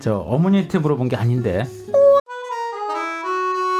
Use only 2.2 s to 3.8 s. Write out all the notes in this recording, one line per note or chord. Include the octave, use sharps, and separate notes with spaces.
B4
B4
A#4
G#4
D#4
E4
F#4
F#4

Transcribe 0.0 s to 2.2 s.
저 어머니한테 물어본 게 아닌데.